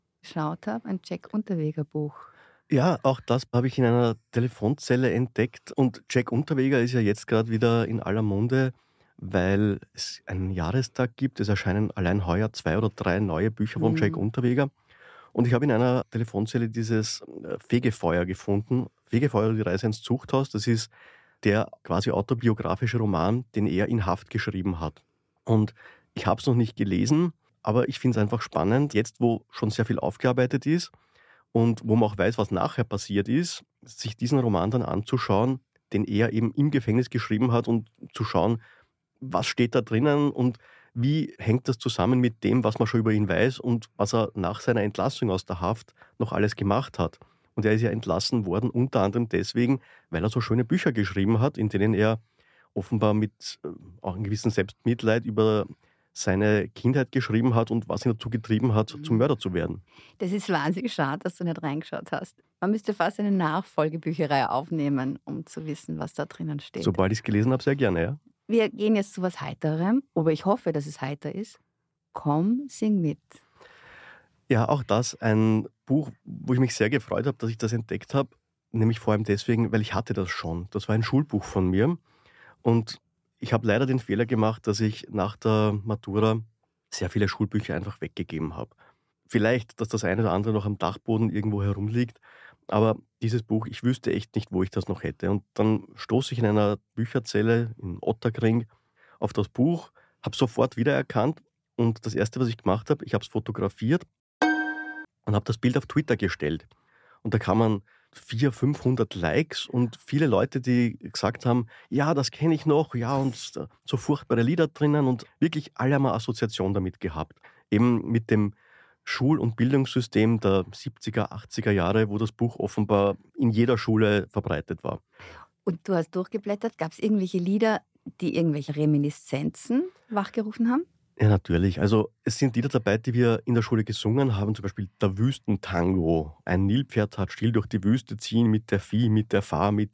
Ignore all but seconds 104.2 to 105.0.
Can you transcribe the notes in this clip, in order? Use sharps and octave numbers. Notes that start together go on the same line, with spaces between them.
D#4 F#5 G6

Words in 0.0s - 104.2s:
geschaut habe, ein Jack Unterweger Buch. Ja, auch das habe ich in einer Telefonzelle entdeckt. Und Jack Unterweger ist ja jetzt gerade wieder in aller Munde, weil es einen Jahrestag gibt. Es erscheinen allein heuer zwei oder drei neue Bücher von mhm. Jack Unterweger. Und ich habe in einer Telefonzelle dieses äh, Fegefeuer gefunden. Fegefeuer, die Reise ins Zuchthaus. Das ist der quasi autobiografische Roman, den er in Haft geschrieben hat. Und ich habe es noch nicht gelesen, aber ich finde es einfach spannend, jetzt wo schon sehr viel aufgearbeitet ist und wo man auch weiß, was nachher passiert ist, sich diesen Roman dann anzuschauen, den er eben im Gefängnis geschrieben hat und zu schauen, was steht da drinnen und wie hängt das zusammen mit dem, was man schon über ihn weiß und was er nach seiner Entlassung aus der Haft noch alles gemacht hat. Und er ist ja entlassen worden, unter anderem deswegen, weil er so schöne Bücher geschrieben hat, in denen er offenbar mit äh, auch einem gewissen Selbstmitleid über seine Kindheit geschrieben hat und was ihn dazu getrieben hat, zum Mörder zu werden. Das ist wahnsinnig schade, dass du nicht reingeschaut hast. Man müsste fast eine Nachfolgebücherei aufnehmen, um zu wissen, was da drinnen steht. Sobald ich es gelesen habe, sehr gerne, ja. Wir gehen jetzt zu was Heiterem, aber ich hoffe, dass es heiter ist. Komm, sing mit. Ja, auch das ein Buch, wo ich mich sehr gefreut habe, dass ich das entdeckt habe. Nämlich vor allem deswegen, weil ich hatte das schon. Das war ein Schulbuch von mir. Und ich habe leider den Fehler gemacht, dass ich nach der Matura sehr viele Schulbücher einfach weggegeben habe. Vielleicht, dass das eine oder andere noch am Dachboden irgendwo herumliegt, aber dieses Buch, ich wüsste echt nicht, wo ich das noch hätte. Und dann stoße ich in einer Bücherzelle in Otterkring auf das Buch, habe sofort wiedererkannt und das Erste, was ich gemacht habe, ich habe es fotografiert